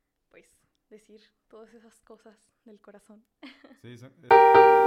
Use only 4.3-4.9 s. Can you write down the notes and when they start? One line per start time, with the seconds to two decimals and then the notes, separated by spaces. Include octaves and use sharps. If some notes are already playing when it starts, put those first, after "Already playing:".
4.31 G4 A#4
4.55 G4 A#4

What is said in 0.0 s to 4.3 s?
pues decir todas esas cosas del corazón. Sí, son,